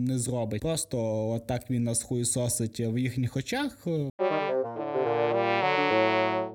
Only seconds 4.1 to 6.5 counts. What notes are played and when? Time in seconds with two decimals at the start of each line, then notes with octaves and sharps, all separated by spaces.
4.20 F#3 G3
4.30 D#3
4.39 D3
4.48 C3
4.63 A#2
4.77 A2 D3
4.93 C3
5.05 A#2
5.33 G3
5.62 D3 F#3
5.77 D3
5.90 A2